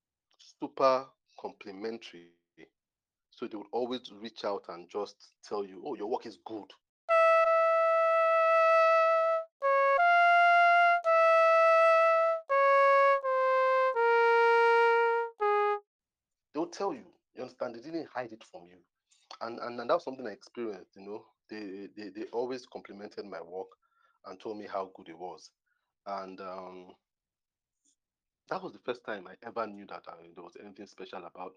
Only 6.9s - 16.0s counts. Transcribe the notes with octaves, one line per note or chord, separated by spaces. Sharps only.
E5
E5
C#5
F5
E5
C#5
C5
A#4
G#4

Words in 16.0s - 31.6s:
They'll tell you. You understand? They didn't hide it from you, and and, and that's something I experienced. You know, they, they they always complimented my work and told me how good it was, and um, that was the first time I ever knew that I, there was anything special about